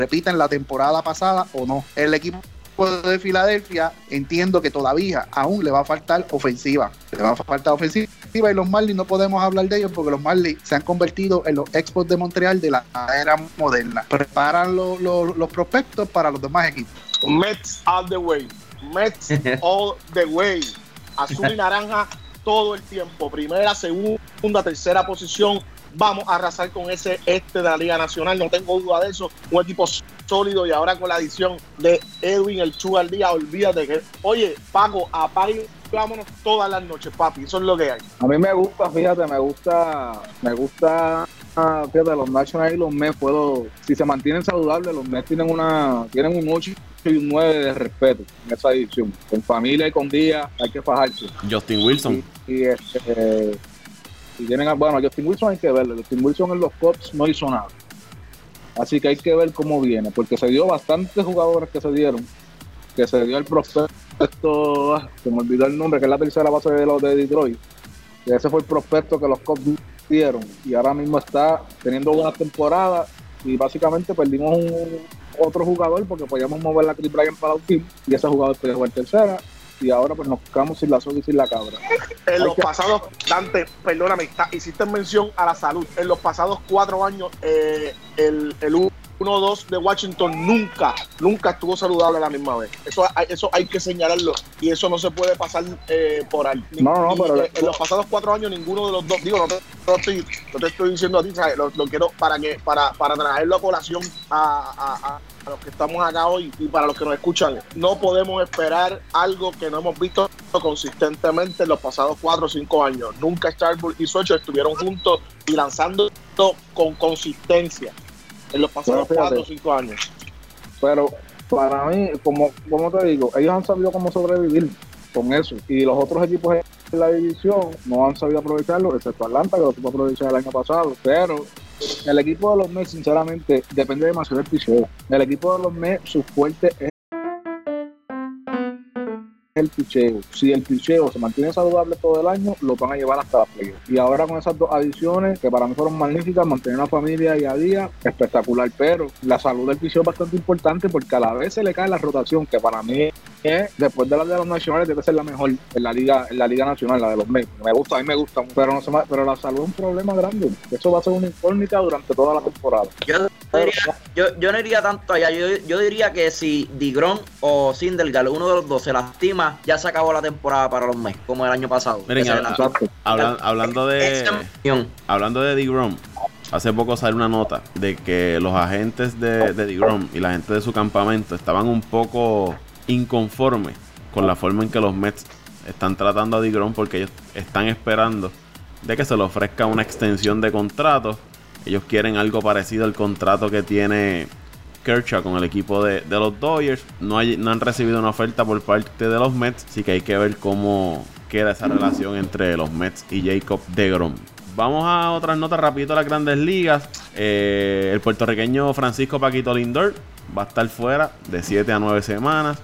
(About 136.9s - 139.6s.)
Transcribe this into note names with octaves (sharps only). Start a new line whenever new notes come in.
E4
F4
E4
D4
C4
C4
B3
B3
A3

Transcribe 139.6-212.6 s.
el picheo. Si el picheo se mantiene saludable todo el año, lo van a llevar hasta la playa. Y ahora con esas dos adiciones, que para mí fueron magníficas, mantener una familia día a día, espectacular. Pero la salud del picheo es bastante importante porque a la vez se le cae la rotación, que para mí es, después de la de los nacionales, debe ser la mejor en la liga, en la liga nacional, la de los Mets. Me gusta, a mí me gusta, pero, no se pero la salud es un problema grande. Eso va a ser una incógnita durante toda la temporada. Yo, yo, no iría tanto allá. Yo, diría que si Digron o Sindelgal, uno de los dos, se lastima, ya se acabó la temporada para los Mets, como el año pasado. hablando de. Hablando de Digron, Hace poco salió una nota de que los agentes de, de DeGrom y la gente de su campamento estaban un poco inconformes con la forma en que los Mets están tratando a DeGrom porque ellos están esperando de que se le ofrezca una extensión de contrato. Ellos quieren algo parecido al contrato que tiene Kershaw con el equipo de, los Dodgers. No, han recibido una oferta por parte de los Mets, así que hay que ver cómo queda esa relación entre los Mets y Jacob DeGrom. Vamos a otras notas rapidito a las grandes ligas. Eh, el puertorriqueño Francisco Paquito Lindor va a estar fuera de 7 a 9 semanas.